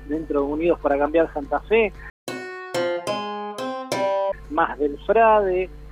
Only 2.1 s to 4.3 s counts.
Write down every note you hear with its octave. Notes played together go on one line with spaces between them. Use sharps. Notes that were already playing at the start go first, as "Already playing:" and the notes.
F#4
F3
G#3
C4
G3